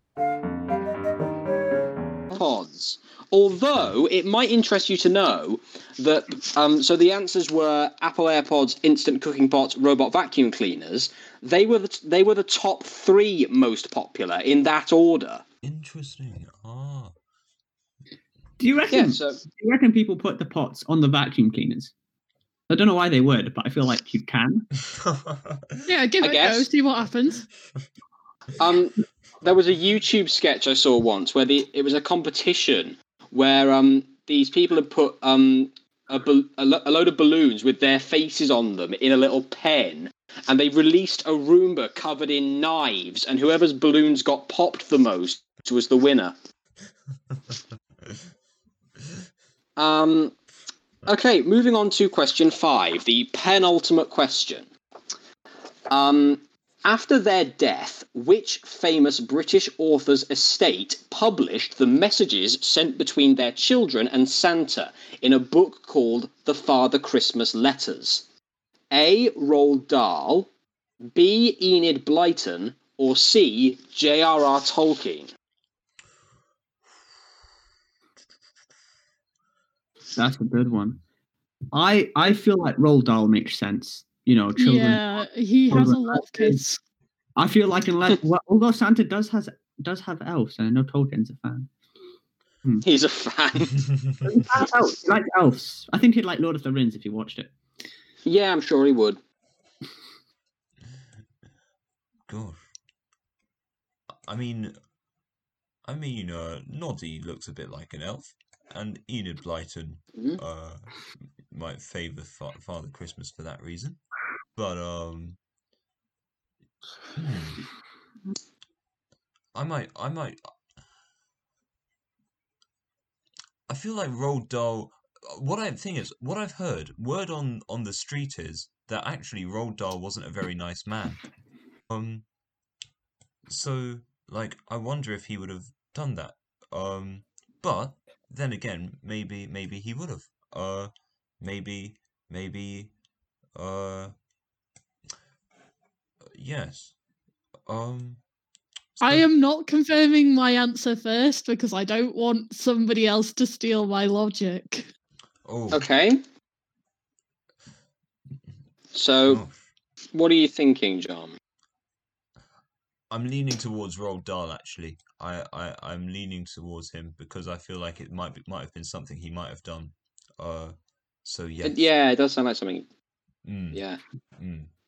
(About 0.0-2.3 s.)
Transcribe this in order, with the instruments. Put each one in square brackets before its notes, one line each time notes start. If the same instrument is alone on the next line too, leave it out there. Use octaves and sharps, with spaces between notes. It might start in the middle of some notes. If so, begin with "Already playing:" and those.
[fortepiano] D3 [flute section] F5
[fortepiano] F2
[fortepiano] G3 [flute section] F5
[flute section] D#5
[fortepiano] G2
[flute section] D#5
[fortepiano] D#3 [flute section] D5
[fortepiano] G3 [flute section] C#5
[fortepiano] C#3
E2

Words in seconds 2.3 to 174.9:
AirPods. Although it might interest you to know that, um, so the answers were Apple AirPods, instant cooking pots, robot vacuum cleaners. They were the, they were the top three most popular in that order. Interesting. Ah. Do you reckon? Yeah, so Do you reckon people put the pots on the vacuum cleaners? I don't know why they would, but I feel like you can. Yeah, give I it a go, see what happens. um, there was a YouTube sketch I saw once where the it was a competition where um these people had put um a, bal- a, lo- a load of balloons with their faces on them in a little pen, and they released a Roomba covered in knives, and whoever's balloons got popped the most was the winner. Um, okay, moving on to question five, the penultimate question. Um, after their death, which famous British author's estate published the messages sent between their children and Santa in a book called The Father Christmas Letters? A. Roald Dahl, B. Enid Blyton, or C. J.R.R. Tolkien? That's a good one. I I feel like Roald Dahl makes sense. You know, children. Yeah, he has a children lot of kids. I feel like unless well, although Santa does has does have elves, and I know Tolkien's a fan. He's a fan. He has elves. He likes elves. I think he'd like Lord of the Rings if he watched it. yeah, I'm sure he would. Gosh. I mean, I mean, uh, Noddy looks a bit like an elf, and Enid Blyton Mhm. uh, might favour fa- Father Christmas for that reason. But um, hmm. I might, I might. I feel like Roald Dahl. What I think is, what I've heard, word on on the street is that actually Roald Dahl wasn't a very nice man. Um, so like, I wonder if he would have done that. Um, but then again, maybe maybe he would have. Uh, maybe maybe uh, yes. Um, I am not confirming my answer first because I don't want somebody else to steal my logic. Oh, Okay. So, gosh. what are you thinking, John? I'm leaning towards Roald Dahl actually. I, I I'm leaning towards him because I feel like it might be, might have been something he might have done. Uh, so yeah, yeah, it does sound like something. Mm, Yeah. mm.